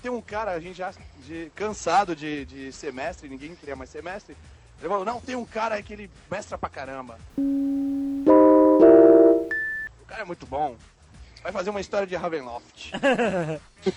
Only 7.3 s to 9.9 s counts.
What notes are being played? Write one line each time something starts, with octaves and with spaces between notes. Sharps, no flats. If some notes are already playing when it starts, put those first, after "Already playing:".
C#4
D#4 G4 C5 D#5 B5
E4 F4 G4 A#4 D5 E5
A6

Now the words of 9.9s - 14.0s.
O cara é muito bom. Vai fazer uma história de Ravenloft.